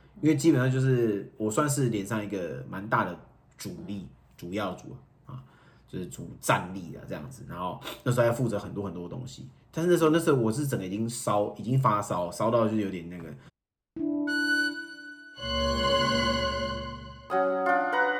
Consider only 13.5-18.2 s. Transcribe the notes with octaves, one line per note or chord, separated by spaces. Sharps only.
D4 E4
F#6
C#2 A#2 C#5 C6 F#6
F#3 C#4 D#6
D4 F4
B4 F#5 A#5